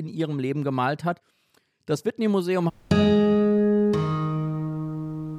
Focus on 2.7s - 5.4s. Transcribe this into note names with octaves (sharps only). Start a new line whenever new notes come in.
G#3
D#3